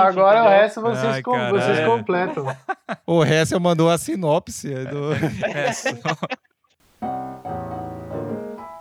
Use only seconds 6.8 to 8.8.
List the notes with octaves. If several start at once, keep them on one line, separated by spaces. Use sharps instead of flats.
C2 C#4 D#5 F#5
A1 E2 C5 C#5 F#5
D#4 F#5
A1 D3 A#3 F4 F#4 D#5
G#3 A#3 C5
E4 G#5 B5